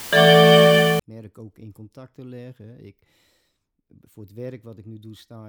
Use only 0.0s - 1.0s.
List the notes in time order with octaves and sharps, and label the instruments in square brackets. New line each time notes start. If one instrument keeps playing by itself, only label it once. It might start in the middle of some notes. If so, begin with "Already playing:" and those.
[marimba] E3 A4 A6 [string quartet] A3 F#4 G6 [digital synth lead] D5